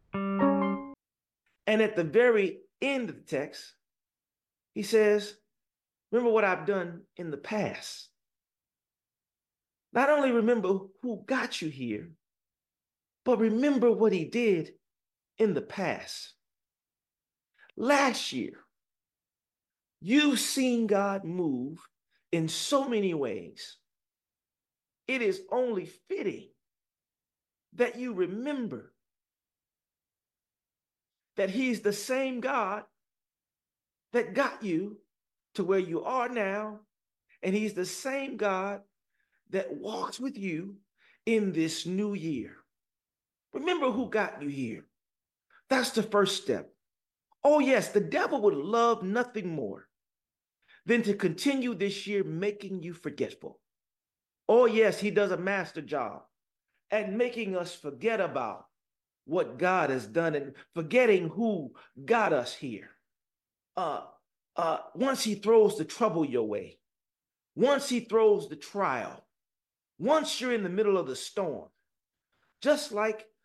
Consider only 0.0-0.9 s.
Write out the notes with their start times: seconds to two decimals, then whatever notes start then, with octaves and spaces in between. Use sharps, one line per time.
0.14 G3
0.39 C#4 C#5 A#5
0.62 C6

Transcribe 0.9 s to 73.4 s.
And at the very end of the text, he says, Remember what I've done in the past. Not only remember who got you here, but remember what he did in the past. Last year, you've seen God move in so many ways. It is only fitting that you remember that He's the same God that got you to where you are now, and He's the same God that walks with you in this new year. Remember who got you here. That's the first step. Oh, yes, the devil would love nothing more than to continue this year making you forgetful. Oh, yes, he does a master job at making us forget about what God has done and forgetting who got us here. Uh, uh, once he throws the trouble your way, once he throws the trial, once you're in the middle of the storm, just like